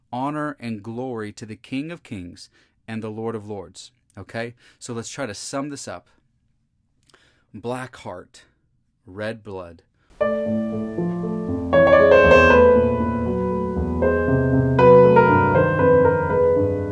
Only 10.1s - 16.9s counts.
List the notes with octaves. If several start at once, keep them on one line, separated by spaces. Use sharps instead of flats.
A3 D5
A2
A2
F3
A3
F2
E3 C#5
C#5
D5
G#3
C5
E2
C5
A3 B4
A#2
A#2
F#3
A3
E2
G#3 C5
C3
C3
F#3 B4
A3
A#4
G2
D#3 C5
F2 B4
F2 A#4
G#3 B4
G2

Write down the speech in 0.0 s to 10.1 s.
honor and glory to the King of Kings and the Lord of Lords. Okay? So let's try to sum this up black heart, red blood,